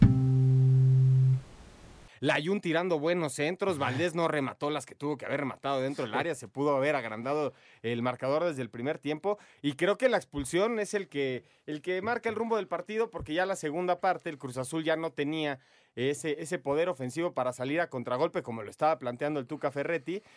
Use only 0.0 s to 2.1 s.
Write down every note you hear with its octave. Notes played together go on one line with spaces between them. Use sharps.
C3 C4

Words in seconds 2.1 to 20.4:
Layun tirando buenos centros. Valdés no remató las que tuvo que haber rematado dentro del área. Se pudo haber agrandado el marcador desde el primer tiempo. Y creo que la expulsión es el que, el que marca el rumbo del partido porque ya la segunda parte el Cruz Azul ya no tenía ese, ese poder ofensivo para salir a contragolpe, como lo estaba planteando el Tuca Ferretti,